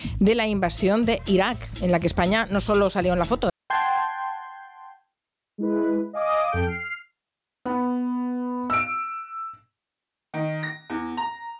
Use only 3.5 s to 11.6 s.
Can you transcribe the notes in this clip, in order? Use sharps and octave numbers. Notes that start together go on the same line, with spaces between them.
F#5 G5 A5 C6 G6 G#6
G#3 E4 B4
D#5 F5 G#5 D6 D#6
F2 A4 G5 G6 D7
F6 C7
B3
E6 D7
D#3
A#6
E2
A#5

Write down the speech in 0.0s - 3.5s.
de la invasión de Irak, en la que España no solo salió en la foto,